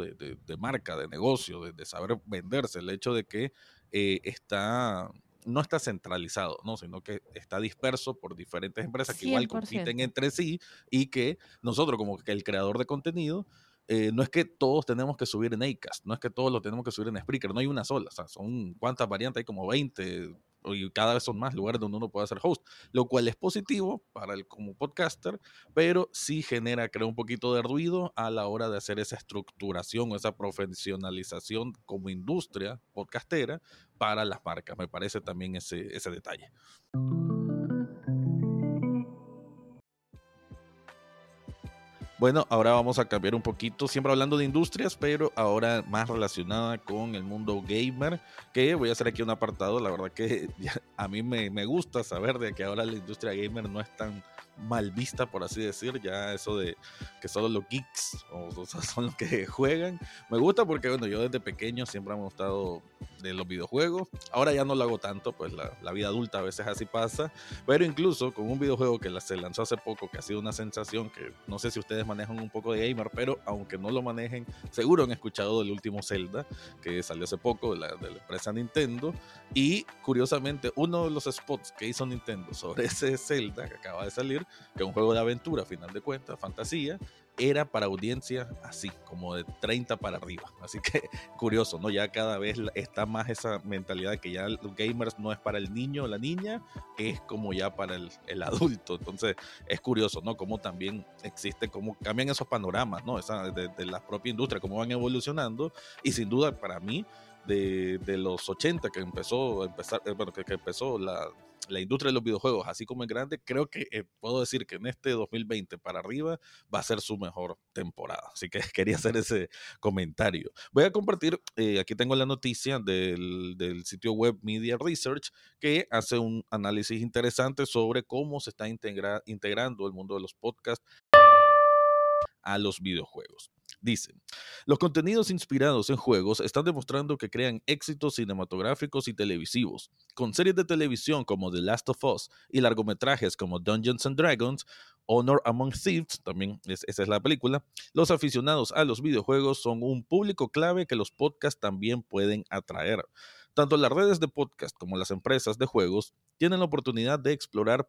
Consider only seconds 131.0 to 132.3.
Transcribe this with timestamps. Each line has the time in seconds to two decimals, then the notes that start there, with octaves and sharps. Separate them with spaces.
131.14 D5